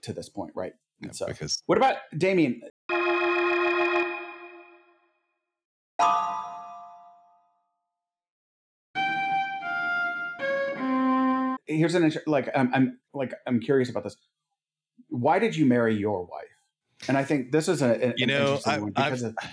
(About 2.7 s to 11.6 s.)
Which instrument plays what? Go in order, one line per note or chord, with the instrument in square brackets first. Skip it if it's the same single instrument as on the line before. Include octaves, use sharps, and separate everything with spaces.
[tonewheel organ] F4 D#5 G#5
[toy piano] F5 A5 B5 C6 D6 D#6
[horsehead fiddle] G5
F5
C#5
C4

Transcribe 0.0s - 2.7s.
to this point right yeah, so because What about Damian?